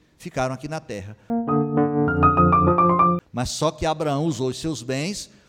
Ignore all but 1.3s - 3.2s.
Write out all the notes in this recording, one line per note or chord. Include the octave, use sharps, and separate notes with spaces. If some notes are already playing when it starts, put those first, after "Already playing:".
Already playing: A#3
D3 D#6
D3
F2 F6
D#6
F3 D#6
D6
F3 D#6
D6
C6
D6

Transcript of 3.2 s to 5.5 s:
Mas só que Abraão usou os seus bens